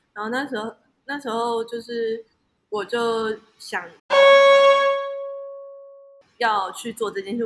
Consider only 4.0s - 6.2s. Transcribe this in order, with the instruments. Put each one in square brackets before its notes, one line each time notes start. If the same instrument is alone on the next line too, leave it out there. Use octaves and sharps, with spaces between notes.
[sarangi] C#5